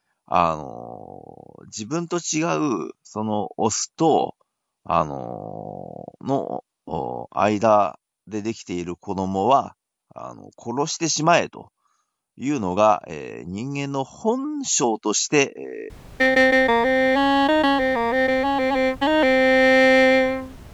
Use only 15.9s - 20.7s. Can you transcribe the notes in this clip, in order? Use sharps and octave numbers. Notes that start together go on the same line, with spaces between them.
C4
C4
C4
A#3
C4
C#4
D#4
C#4
C4
A#3
C4
C4
C#4
C4
C#4
C4
C#4
D#4
C4